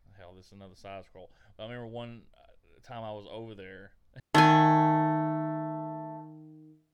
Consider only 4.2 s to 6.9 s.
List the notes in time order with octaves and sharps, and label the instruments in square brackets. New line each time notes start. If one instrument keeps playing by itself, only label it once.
[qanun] D#3 G#5 [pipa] A3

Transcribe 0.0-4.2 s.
Hell, this is another side scroll. But I remember one uh, time I was over there,